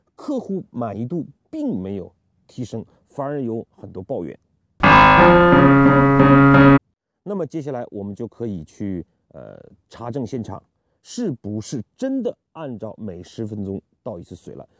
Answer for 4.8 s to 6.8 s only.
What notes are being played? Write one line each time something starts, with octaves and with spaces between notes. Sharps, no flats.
G#1
F3
C#3
C#3
C#3
C#3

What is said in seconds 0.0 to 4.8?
客户满意度并没有提升，反而有很多抱怨。